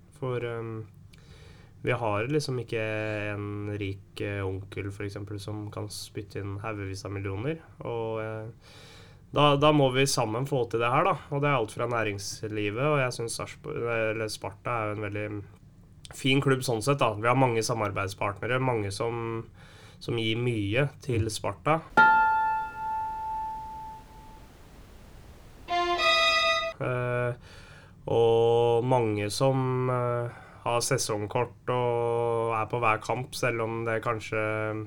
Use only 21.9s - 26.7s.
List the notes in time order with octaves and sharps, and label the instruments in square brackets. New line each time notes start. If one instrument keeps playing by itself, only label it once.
[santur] A5 [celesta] F6
[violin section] F4
E5 D#6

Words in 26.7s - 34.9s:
Eh, og mange som eh, har sesongkort og er på hver kamp, selv om det kanskje